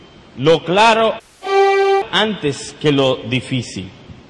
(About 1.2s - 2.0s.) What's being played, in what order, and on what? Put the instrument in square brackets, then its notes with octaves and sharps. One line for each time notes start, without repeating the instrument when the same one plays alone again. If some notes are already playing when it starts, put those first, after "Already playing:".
[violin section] G4